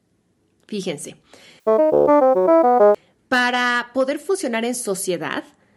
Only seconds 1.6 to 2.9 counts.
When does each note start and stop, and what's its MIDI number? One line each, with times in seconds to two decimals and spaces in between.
1.67 1.76 57
1.78 1.89 63
1.92 2.04 38
2.07 2.17 62
2.21 2.33 60
2.35 2.43 54
2.48 2.60 64
2.63 2.77 59
2.79 2.91 56